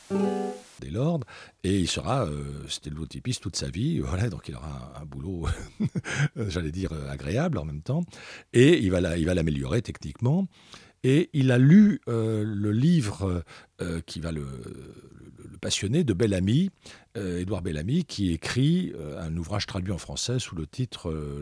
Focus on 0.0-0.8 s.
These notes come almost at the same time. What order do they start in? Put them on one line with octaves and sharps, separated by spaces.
G3 A4 G#4 B3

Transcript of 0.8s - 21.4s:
des Lords, et il sera c'était stéréotypiste toute sa vie, voilà, donc il aura un, boulot, j'allais dire, agréable en même temps, et il va l'améliorer techniquement. Et il a lu le livre qui va le, passionné de Bellamy, euh, Édouard Bellamy, qui écrit euh, un ouvrage traduit en français sous le titre euh,